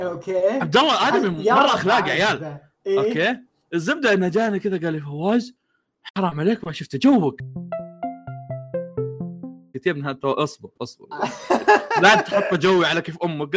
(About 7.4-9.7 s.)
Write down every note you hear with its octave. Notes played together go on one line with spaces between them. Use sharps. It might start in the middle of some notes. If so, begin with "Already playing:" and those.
Already playing: C3
F3
E5
F3
C4 F5
C3 F5
C3 E5
F3 C5
C3 A4
F3
C4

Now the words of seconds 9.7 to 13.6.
قلت يا ابن هذا اصبر اصبر. لا تحط جوي على كيف أمك.